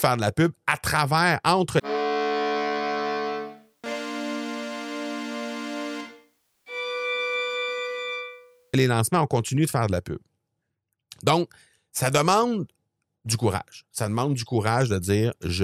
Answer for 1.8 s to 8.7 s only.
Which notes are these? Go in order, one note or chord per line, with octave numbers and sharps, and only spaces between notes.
D3 A3
A#3 D4 C6
B4 D6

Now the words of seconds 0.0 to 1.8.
faire de la pub à travers, entre